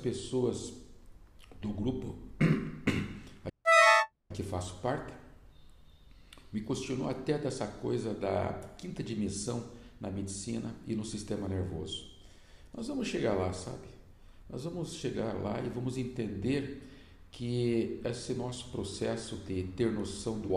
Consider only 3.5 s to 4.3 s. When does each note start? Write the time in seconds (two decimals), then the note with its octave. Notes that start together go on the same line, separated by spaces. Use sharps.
3.67 E5
3.72 D#6
3.77 D#5
3.81 C#6
3.86 A5